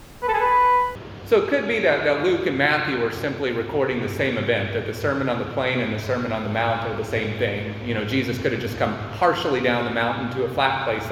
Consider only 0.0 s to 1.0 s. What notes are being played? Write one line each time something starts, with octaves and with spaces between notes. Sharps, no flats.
B4
A4
G#4
B4